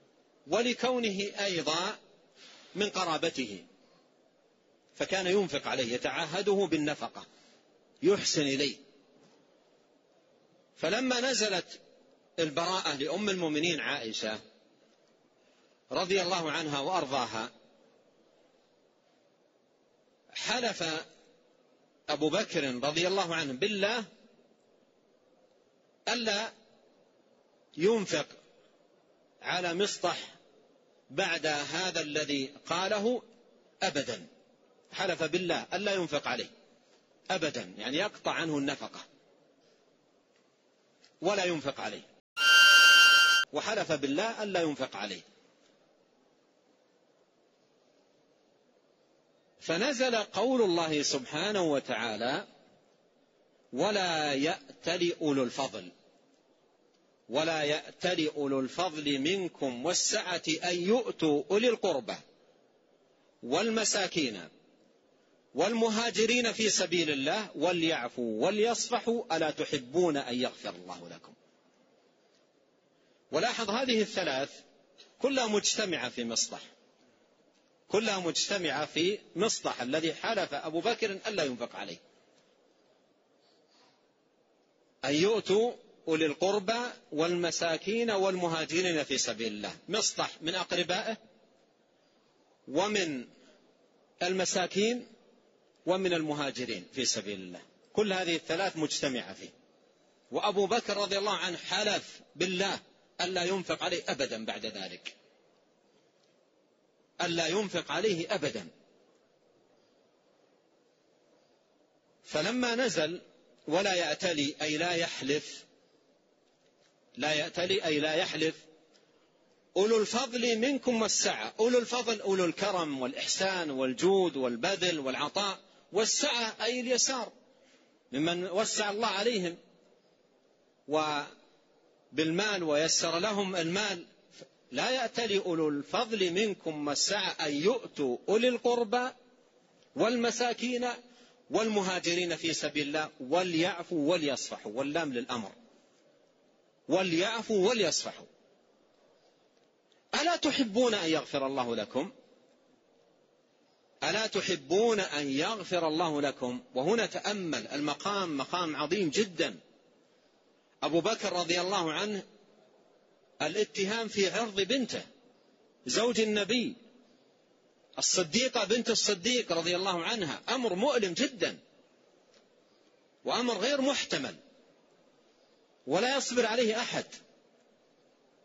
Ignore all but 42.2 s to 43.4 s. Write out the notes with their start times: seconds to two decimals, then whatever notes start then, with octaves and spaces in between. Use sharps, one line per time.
42.41 F6 G6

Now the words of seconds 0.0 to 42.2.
ولكونه أيضا من قرابته. فكان ينفق عليه يتعهده بالنفقة يحسن إليه. فلما نزلت البراءة لأم المؤمنين عائشة رضي الله عنها وأرضاها. حلف أبو بكر رضي الله عنه بالله ألا ينفق على مصطح بعد هذا الذي قاله أبدا. حلف بالله ألا ينفق عليه أبدا يعني يقطع عنه النفقة ولا ينفق عليه.